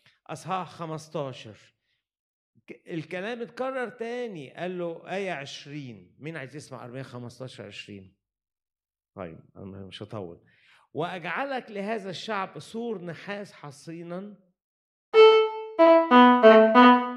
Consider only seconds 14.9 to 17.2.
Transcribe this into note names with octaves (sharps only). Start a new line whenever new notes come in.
A4
E4
B3
A3
B3